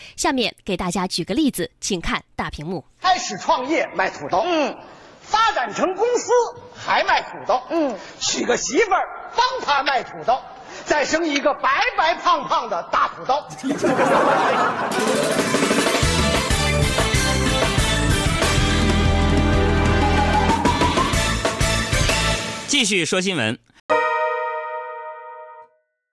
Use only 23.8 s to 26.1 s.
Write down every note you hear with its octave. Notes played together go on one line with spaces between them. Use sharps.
A#4 B4 D#5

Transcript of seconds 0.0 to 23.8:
下面给大家举个例子，请看大屏幕。开始创业卖土豆，嗯，发展成公司还卖土豆，嗯，娶个媳妇儿帮他卖土豆，再生一个白白胖胖的大土豆。继续说新闻，